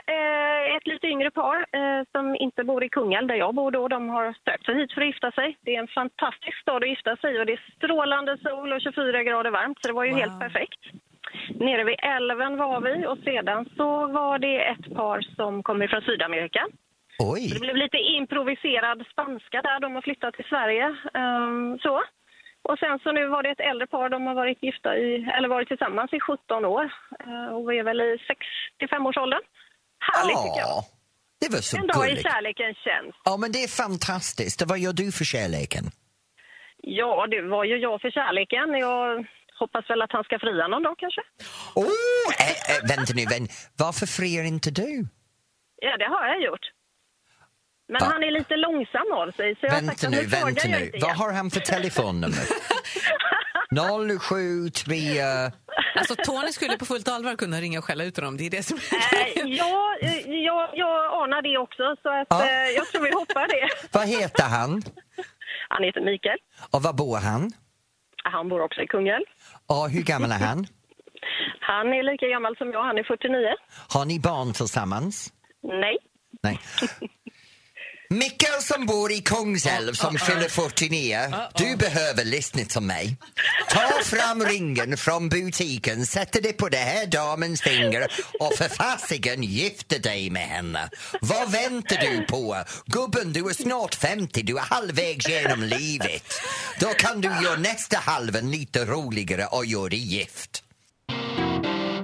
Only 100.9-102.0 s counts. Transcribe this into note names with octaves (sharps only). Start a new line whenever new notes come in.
C3 A#3
F2 E4 F#4
F3 G3 D4 C5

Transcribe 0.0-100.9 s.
Eh, ett lite yngre par eh, som inte bor i Kungälv där jag bor då. De har sökt sig hit för att gifta sig. Det är en fantastisk stad att gifta sig i och det är strålande sol och 24 grader varmt så det var ju helt perfekt. Nere vid älven var vi och sedan så var det ett par som kommer från Sydamerika. Oj! Det blev lite improviserad spanska där. De har flyttat till Sverige. ehm, så. Och sen så nu var det ett äldre par. De har varit gifta i, eller varit tillsammans i 17 år. Eh, och är väl i 65-årsåldern. Härligt tycker jag. Ja, det var så En dag i gulligt. kärlekens tjänst. Ja, men det är fantastiskt. Vad gör du för kärleken? Ja, det var ju jag för kärleken. Jag hoppas väl att han ska fria någon dag kanske. Oh, äh, äh, vänta nu, vän. varför friar inte du? Ja, det har jag gjort. Men Ja. han är lite långsam av sig. Så jag Vänta att nu, vänta jag nu. inte Vad har han för telefonnummer? 073... Alltså Tony skulle på fullt allvar kunna ringa och skälla ut honom. Det är det som Eh, ja, eh, jag, jag anar det också, så att, Ja. eh, jag tror vi hoppar det. Vad heter han? Han heter Mikael. Och var bor han? Han bor också i Kungälv. Och hur gammal är han? Han är lika gammal som jag, han är 49. Har ni barn tillsammans? Nej. Nej. Mikael som bor i Kungsälv som fyller 49, du behöver lyssna till mig. Ta fram ringen från butiken, sätter det på det här damens finger och för fasiken gifter dig med henne. Vad väntar du på? Gubben, du är snart 50, du är halvvägs genom livet. Då kan du göra nästa halven lite roligare och göra dig gift.